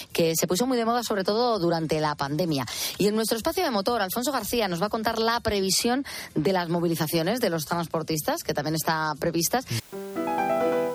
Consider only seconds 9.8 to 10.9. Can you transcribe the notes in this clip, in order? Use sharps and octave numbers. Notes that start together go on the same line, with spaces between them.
G3
B3 E4
G#5
G3 G5
E5
B3 E4 B4
B4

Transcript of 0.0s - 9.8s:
que se puso muy de moda sobre todo durante la pandemia. Y en nuestro espacio de motor, Alfonso García nos va a contar la previsión de las movilizaciones de los transportistas, que también está previstas,